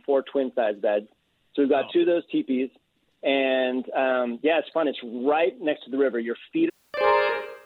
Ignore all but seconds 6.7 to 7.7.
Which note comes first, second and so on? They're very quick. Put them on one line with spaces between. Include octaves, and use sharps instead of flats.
D5 C5 G#4 A#4